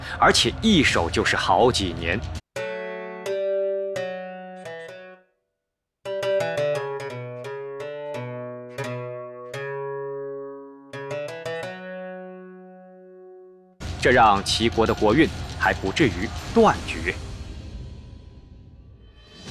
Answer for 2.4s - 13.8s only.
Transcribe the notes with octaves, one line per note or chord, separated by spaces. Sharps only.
F#3 A3
G3
F#3
E3
F#3
G3
G3
E3
D3
C#3
C#3
B2
C#3
D3
B2
C#3
B2
C#3
C#3
D3
E3
E3
F#3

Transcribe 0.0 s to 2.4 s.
而且一守就是好几年，